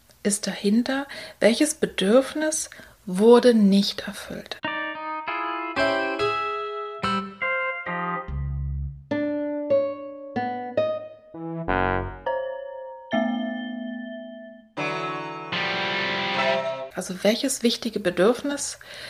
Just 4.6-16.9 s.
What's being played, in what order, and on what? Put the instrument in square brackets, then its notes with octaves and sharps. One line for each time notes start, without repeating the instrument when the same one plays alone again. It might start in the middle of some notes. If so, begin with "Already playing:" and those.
[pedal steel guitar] D#4 D5
D#4
E4 F4 G#4
[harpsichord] C#4 E4 [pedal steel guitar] G4 C5 G5
[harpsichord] G#4 [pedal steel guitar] E5
[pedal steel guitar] G3 E6 [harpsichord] C5 F#5
[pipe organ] C5 [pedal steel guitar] F5
[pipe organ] F3 [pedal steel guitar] D#4 G4 D#5
[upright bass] C#2
[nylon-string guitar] D4
C#5
B3
D#5
[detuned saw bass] E3
[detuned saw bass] F#1 [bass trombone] F#2
[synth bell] C5 C#5 A#5
A3 B3 E5 A6 G7
[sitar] D3 E3 F#3
[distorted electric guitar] F3 G3
[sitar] C3 E5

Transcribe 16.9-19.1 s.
Also welches wichtige Bedürfnis